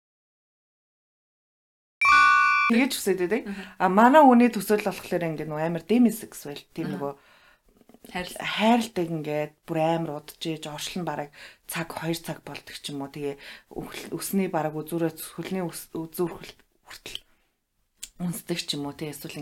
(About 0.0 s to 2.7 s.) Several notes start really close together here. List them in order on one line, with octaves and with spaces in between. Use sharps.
D7 C#6 D6 F#6